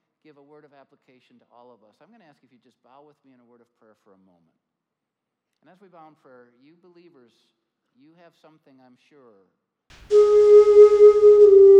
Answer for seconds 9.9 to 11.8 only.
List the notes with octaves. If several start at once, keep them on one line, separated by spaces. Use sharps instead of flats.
G#4
G#4
G4